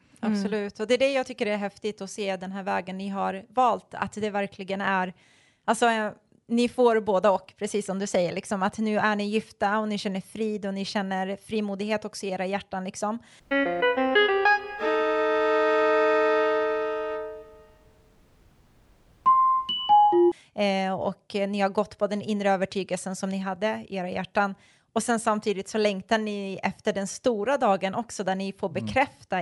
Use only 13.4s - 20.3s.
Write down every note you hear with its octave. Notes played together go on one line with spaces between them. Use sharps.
C#4
F3
B4
C4
G#4
G4
G#5
D#4 A4
C6
F#7
G#5
F4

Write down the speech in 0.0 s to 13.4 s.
Absolut, och det är det jag tycker är häftigt att se den här vägen ni har valt, att det verkligen är, alltså eh, ni får båda och, precis som du säger, liksom, att nu är ni gifta och ni känner frid och ni känner frimodighet också i era hjärtan, liksom.